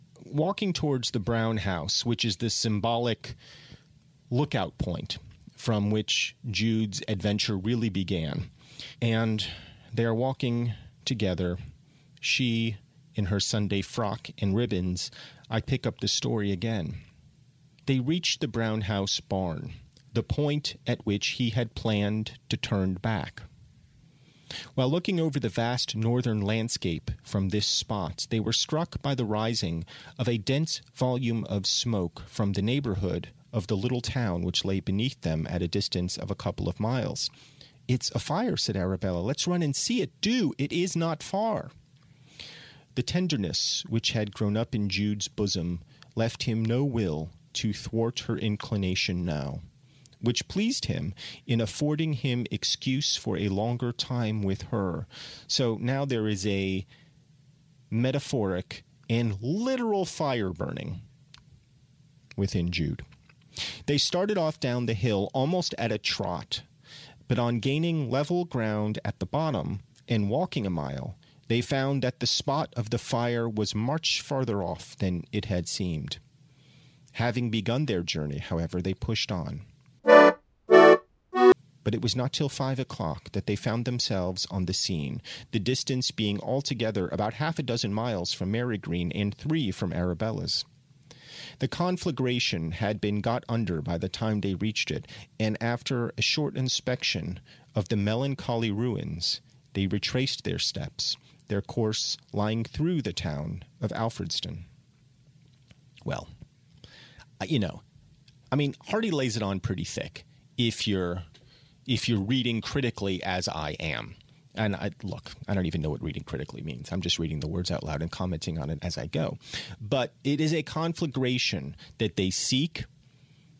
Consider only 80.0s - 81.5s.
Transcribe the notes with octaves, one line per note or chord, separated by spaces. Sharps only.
F#3 A3 D4 B4 D5
E3 A3 F#4 A4 D5
B3 F#4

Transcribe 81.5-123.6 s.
but it was not till five o'clock that they found themselves on the scene, the distance being altogether about half a dozen miles from Marygreen and three from Arabella's. The conflagration had been got under by the time they reached it, and after a short inspection of the melancholy ruins, they retraced their steps, their course lying through the town of Alfredston. Well, you know, I mean, Hardy lays it on pretty thick if you're if you're reading critically as I am. And I, look, I don't even know what reading critically means. I'm just reading the words out loud and commenting on it as I go. But it is a conflagration that they seek.